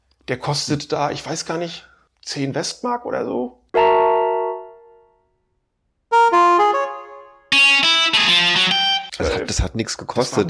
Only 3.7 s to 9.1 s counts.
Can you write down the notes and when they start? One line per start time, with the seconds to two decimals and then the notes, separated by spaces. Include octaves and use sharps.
3.74 F#4 A#4 E5 A5 A#5
6.12 A#4
6.32 F4
6.59 G#4
6.74 C#5
7.53 C#4
7.83 E4
8.14 A3 G#4
8.27 F3
8.56 F#3
8.72 G5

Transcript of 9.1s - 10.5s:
Das hat, das hat nichts gekostet.